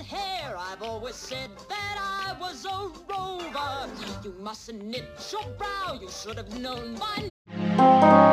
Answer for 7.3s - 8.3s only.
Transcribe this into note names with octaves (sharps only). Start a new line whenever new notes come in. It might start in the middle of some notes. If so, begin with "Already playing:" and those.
G#2 F3 G#3
C4
D#4
C#4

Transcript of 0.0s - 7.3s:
hair. I've always said that I was a rover. You mustn't knit your brow. You should have known by